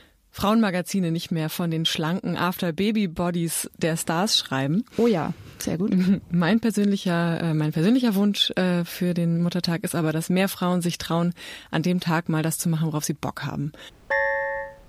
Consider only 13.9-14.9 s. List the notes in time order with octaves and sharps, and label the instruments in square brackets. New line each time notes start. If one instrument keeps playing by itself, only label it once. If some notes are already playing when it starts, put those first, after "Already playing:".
[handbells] C#5 A5 A6 A#6 C7